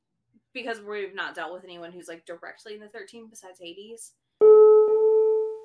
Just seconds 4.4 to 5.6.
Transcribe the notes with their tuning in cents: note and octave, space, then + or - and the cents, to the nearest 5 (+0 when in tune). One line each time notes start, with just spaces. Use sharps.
A4 -40
A4 -10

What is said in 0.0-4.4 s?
because we've not dealt with anyone who's like directly in the 13 besides hades